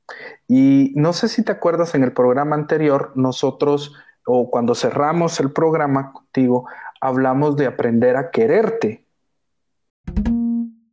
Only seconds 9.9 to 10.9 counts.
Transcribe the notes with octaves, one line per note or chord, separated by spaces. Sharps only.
F3
G#3
A#3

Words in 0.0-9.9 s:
Y no sé si te acuerdas en el programa anterior, nosotros, o cuando cerramos el programa contigo, hablamos de aprender a quererte.